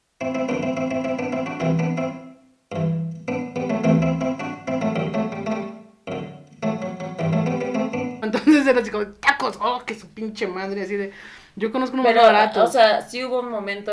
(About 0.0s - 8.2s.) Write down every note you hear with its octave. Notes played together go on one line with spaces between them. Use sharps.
C4 E4
C4 E4
F#2 D3 B3 D4
C4 E4
C4 E4
C4 E4
C4 E4
B3 D4
C4 E4
D4 F#4
C2 C3 E3 C4 E4
B3 D4
C4 E4
G2 E3
B3 D4
G3 B3
F#3 A3
D2 C3 E3 A3 C4
C4 E4
C4 E4
D4 F#4
C4 E4
F#3 A3
F#2 D3 G3
F#3 A3
G3
A3
G3
F#2 D3
F#3 A3
F#3
F#3
G2 E3 G3
F#3 A3
G3 B3
G3 B3
A3 C4
B3 D4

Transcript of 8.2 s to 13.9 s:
entonces era así como, tacos, oh, que su pinche madre, así de, yo conozco unos Pero, más baratos. o sea, sí hubo un momento